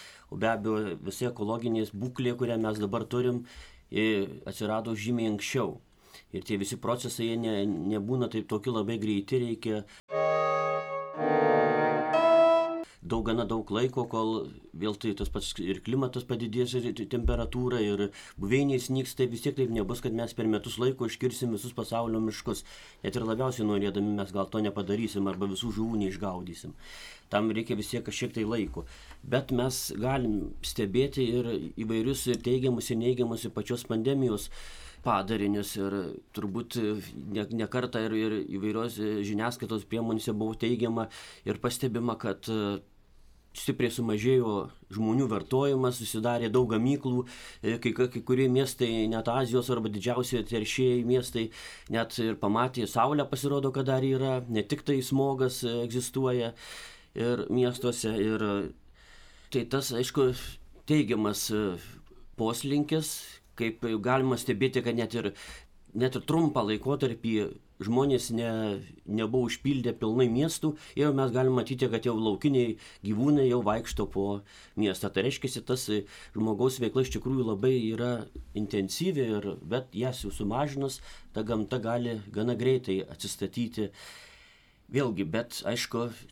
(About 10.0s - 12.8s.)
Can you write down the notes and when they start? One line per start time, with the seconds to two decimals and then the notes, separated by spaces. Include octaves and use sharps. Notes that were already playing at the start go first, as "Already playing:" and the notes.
10.12 D#3 G#4 C#5 D#5
11.18 B2 D3 D#3 A#3
12.14 E4 E5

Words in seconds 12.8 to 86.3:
daug gana daug laiko, kol vėl tai tas pats ir klimatas padidės, ir temperatūra, ir buveinės nyks, tai vis tiek taip nebus, kad mes per metus laiko iškirsim visus pasaulio miškus. Net ir labiausiai norėdami mes gal to nepadarysim arba visų žuvų neišgaudysim tam reikia vis tiek kažkiek tai laiko. Bet mes galim stebėti ir įvairius ir teigiamus ir neigiamus ir pačios pandemijos padarinius ir turbūt ne, ne kartą ir, ir įvairios žiniasklaidos priemonėse buvo teigiama ir pastebima, kad e, stipriai sumažėjo žmonių vartojimas, susidarė daug gamyklų, e, kai, kai kurie miestai, net Azijos arba didžiausi teršėjai miestai, net ir pamatė Saulę pasirodo, kad dar yra, ne tik tai smogas e, egzistuoja ir miestuose. Ir tai tas, aišku, teigiamas e, poslinkis, kaip galima stebėti, kad net ir, net ir trumpą laikotarpį žmonės ne, nebuvo užpildę pilnai miestų ir mes galime matyti, kad jau laukiniai gyvūnai jau vaikšto po miestą. Tai reiškia, tas žmogaus veikla iš tikrųjų labai yra intensyvi, ir, bet jas jau sumažinus, ta gamta gali gana greitai atsistatyti. Vėlgi, bet aišku,